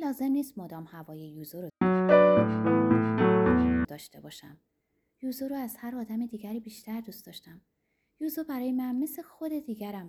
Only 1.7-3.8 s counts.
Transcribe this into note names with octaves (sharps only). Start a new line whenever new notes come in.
F#3
D4 B4 D5
A2
E3 B3
A2
F#3 A3
E2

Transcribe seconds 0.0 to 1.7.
لازم نیست مدام هوای یوزو رو